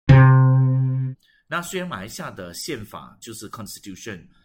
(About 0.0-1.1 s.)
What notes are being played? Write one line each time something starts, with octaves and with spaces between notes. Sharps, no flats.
C3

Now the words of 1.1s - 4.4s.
那虽然马来西亚的宪法就是 Constitution